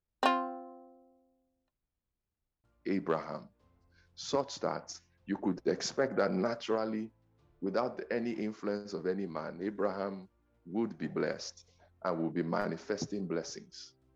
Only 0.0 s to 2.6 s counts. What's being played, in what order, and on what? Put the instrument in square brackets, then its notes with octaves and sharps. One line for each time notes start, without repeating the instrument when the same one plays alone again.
[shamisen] C4 F4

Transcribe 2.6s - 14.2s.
Abraham, such that you could expect that naturally, without any influence of any man, Abraham would be blessed and would be manifesting blessings.